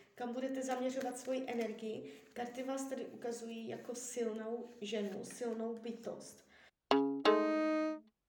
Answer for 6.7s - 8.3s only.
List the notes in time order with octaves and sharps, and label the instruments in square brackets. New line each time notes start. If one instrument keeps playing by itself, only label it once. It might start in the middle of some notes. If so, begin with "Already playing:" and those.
[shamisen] C#3
[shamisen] G#3 A3 [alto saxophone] D#4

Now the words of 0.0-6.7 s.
kam budete zaměřovat svoji energii, karty vás tady ukazují jako silnou ženu, silnou bytost,